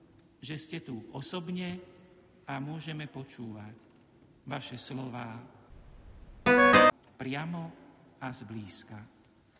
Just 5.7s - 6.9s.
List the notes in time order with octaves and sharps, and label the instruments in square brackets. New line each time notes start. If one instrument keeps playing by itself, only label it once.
[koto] B3
[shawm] C#5
[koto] D#4 C5 D5 [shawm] D#5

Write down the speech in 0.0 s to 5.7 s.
že ste tu osobne a môžeme počúvať vaše slová